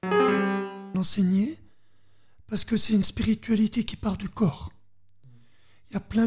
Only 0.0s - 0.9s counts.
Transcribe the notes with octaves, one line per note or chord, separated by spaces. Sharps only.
F#3
G#4
C4
G3